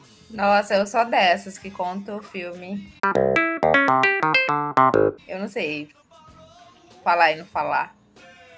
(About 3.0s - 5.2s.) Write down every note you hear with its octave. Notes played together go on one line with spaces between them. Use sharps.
G3
C2
E4
D#2
C#4
C3
G4
D#3
C5
D3
C3
G#1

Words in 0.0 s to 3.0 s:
Nossa, eu sou dessas que contam o filme.